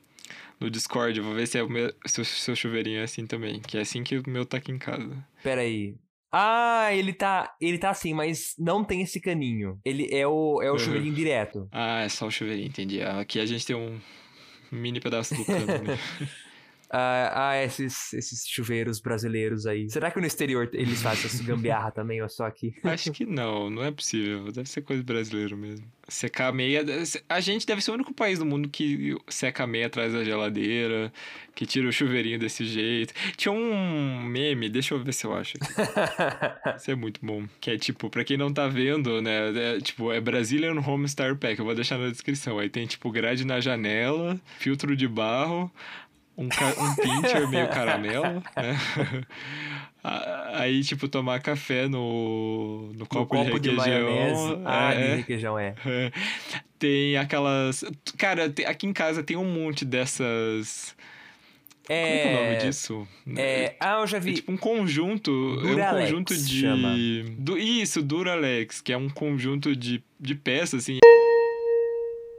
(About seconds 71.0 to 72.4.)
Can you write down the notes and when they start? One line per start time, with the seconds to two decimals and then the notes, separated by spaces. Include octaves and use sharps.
71.03 A#4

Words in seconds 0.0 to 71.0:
no Discord, vou ver se é o meu, seu, seu chuveirinho é assim também. Que é assim que o meu tá aqui em casa. Peraí. Ah, ele tá, ele tá assim, mas não tem esse caninho. Ele é o, é o uhum. chuveirinho direto. Ah, é só o chuveirinho, entendi. Aqui a gente tem um mini pedaço do cano, né? Ah, ah, esses, esses chuveiros brasileiros aí. Será que no exterior eles fazem essa gambiarra também, ou só aqui? Acho que não, não é possível. Deve ser coisa brasileira mesmo. Secar a meia. A gente deve ser o único país do mundo que seca a meia atrás da geladeira, que tira o chuveirinho desse jeito. Tinha um meme, deixa eu ver se eu acho aqui. Isso é muito bom. Que é tipo, pra quem não tá vendo, né? É, tipo, é Brazilian Home Star Pack. Eu vou deixar na descrição. Aí tem, tipo, grade na janela, filtro de barro, um, um pincher meio caramelo, né? Aí, tipo, tomar café no, no, no copo, copo, de requeijão. De ah, é, de requeijão, é. Tem aquelas... Cara, aqui em casa tem um monte dessas é... Como é, é o nome disso? É... Ah, eu já vi. É tipo um conjunto. Duralex, é um conjunto de. Chama. Do... Isso, Duralex, que é um conjunto de, de peças, assim.